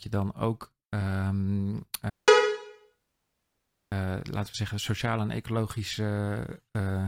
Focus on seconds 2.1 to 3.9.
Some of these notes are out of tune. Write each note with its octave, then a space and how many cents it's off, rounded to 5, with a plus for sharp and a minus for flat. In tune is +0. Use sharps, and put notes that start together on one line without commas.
G#4 +25 B4 -35